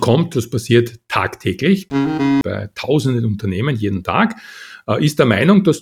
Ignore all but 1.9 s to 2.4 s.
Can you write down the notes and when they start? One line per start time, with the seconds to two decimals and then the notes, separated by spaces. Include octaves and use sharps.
1.92 C#3
2.06 D#3
2.19 C#3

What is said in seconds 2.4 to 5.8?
bei tausenden Unternehmen jeden Tag, äh, ist der Meinung, dass